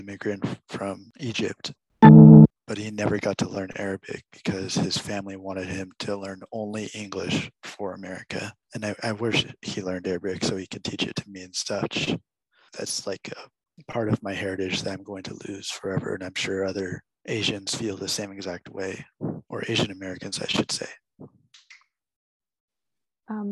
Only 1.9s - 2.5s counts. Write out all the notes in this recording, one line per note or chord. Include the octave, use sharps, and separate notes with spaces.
D#3 A3 A5